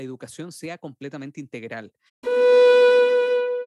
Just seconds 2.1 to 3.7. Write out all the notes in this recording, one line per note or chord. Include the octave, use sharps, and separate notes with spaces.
B4